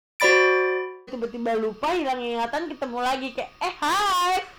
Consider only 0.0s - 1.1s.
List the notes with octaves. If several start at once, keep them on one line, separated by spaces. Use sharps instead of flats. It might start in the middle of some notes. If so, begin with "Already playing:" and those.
F#4 C5 D5 B5 A6 D7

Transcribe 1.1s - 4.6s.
tiba-tiba lupa hilang ingatan ketemu lagi kayak eh hai.